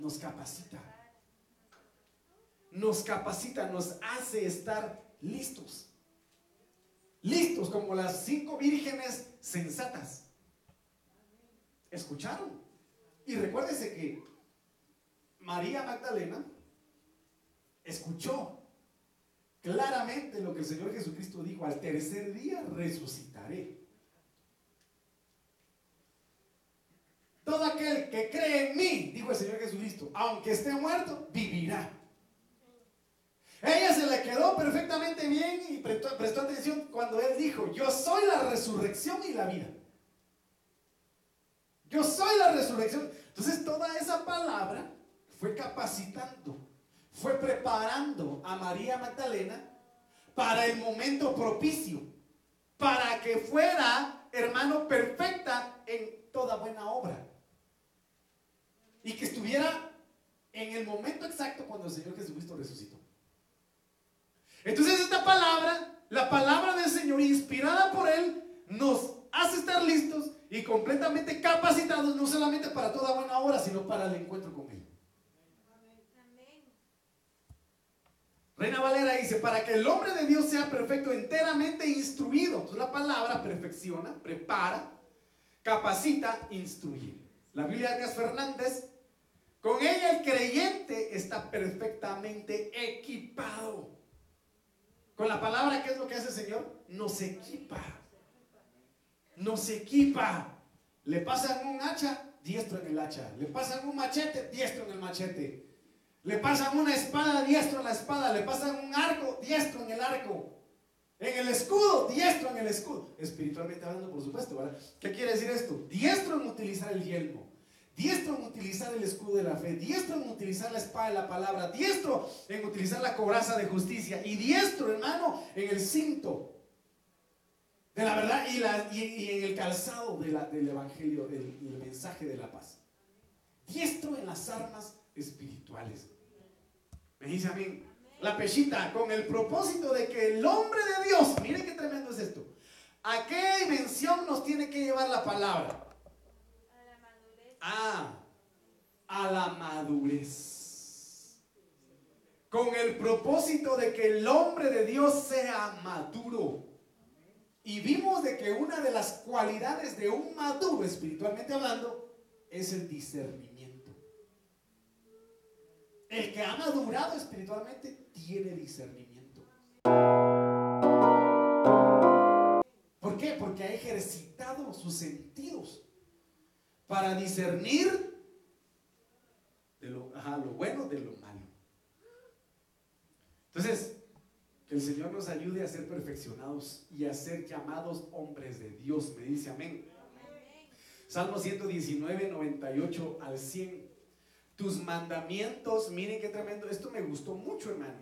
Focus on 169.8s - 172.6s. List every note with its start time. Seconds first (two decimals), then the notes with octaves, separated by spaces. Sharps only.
169.85 B2 E4 G#4 A5
170.82 B2 D4 B5
171.01 A#4 B4 A#5 B5
171.64 C3 G#3
172.02 F4 B4 D5